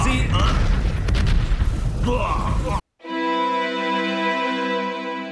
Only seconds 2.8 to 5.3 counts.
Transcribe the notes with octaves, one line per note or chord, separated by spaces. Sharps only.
G3 C4 E4 B4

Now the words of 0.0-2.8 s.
Sie.